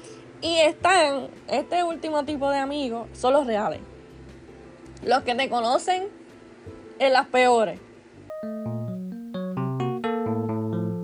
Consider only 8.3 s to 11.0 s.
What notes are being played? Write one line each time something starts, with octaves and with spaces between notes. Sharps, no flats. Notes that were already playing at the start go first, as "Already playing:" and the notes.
Already playing: D#5
A3
A#2
F#3
A#3
F#3 C#5
C3
A#3 F#4
A#3 A4
A2
A2
F3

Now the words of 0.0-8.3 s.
Y están, este último tipo de amigos son los reales. Los que te conocen en las peores.